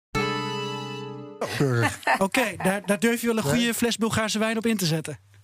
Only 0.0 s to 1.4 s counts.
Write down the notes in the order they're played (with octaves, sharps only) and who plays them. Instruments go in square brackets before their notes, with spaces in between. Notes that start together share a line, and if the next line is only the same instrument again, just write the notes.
[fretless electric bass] C3 G3 G#3 [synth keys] D4 G#4 [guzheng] A4 [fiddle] A5 B5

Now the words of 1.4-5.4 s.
Oké, okay, daar, daar durf je wel een goede fles Bulgaarse wijn op in te zetten.